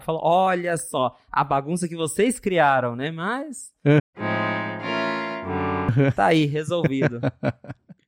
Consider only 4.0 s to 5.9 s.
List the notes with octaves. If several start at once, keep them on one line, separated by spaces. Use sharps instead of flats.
A2 F3 G#3 C4 D#4
E3 A3 C#4 F4 A#4
F#2 D3 G3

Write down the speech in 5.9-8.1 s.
tá aí, resolvido.